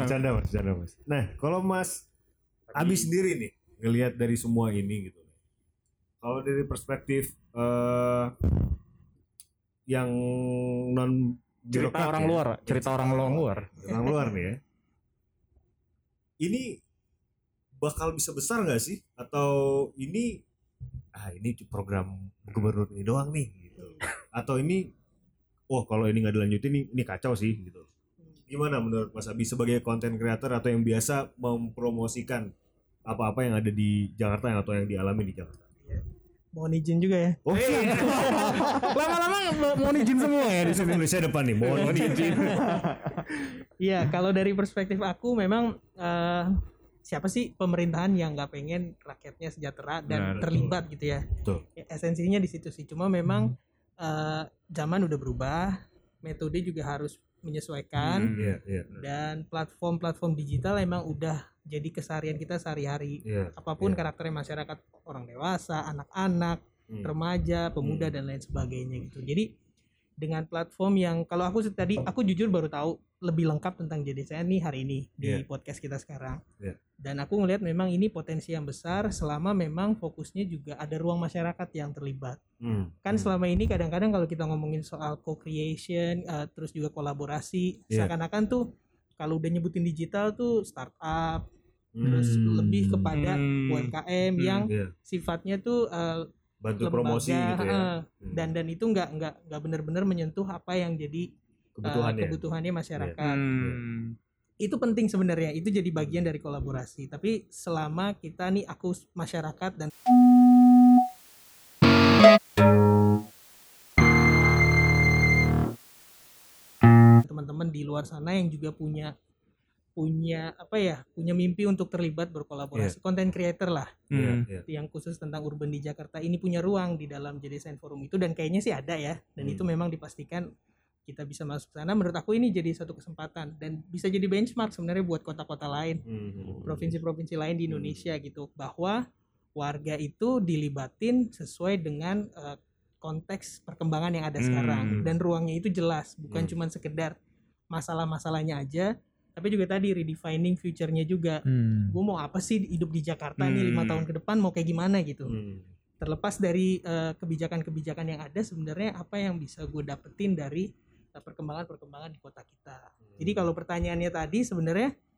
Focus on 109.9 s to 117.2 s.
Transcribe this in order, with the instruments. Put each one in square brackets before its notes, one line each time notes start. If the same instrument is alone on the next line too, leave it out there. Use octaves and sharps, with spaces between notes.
[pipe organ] B3
[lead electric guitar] A#3 E4 [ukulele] C#4
[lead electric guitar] G#3 [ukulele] C#5 E5
[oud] G#2
[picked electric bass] D#2 A#2 [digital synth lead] C7
[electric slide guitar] A#2